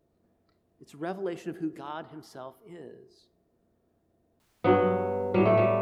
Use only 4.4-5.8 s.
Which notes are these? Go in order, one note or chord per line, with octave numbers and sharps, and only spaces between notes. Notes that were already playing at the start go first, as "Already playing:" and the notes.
G2 F#3 B3
A2 F#3 G3
A3
G3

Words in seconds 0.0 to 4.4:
It's a revelation of who God Himself is.